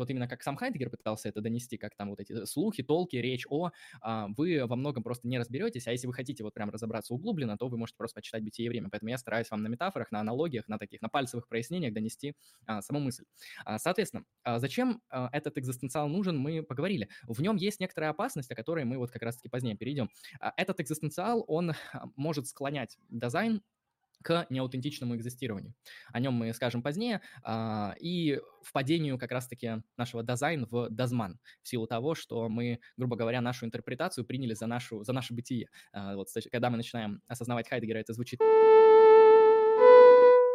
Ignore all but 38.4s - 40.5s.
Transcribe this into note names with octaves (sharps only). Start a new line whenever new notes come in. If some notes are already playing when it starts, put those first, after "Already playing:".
Already playing: A4
B4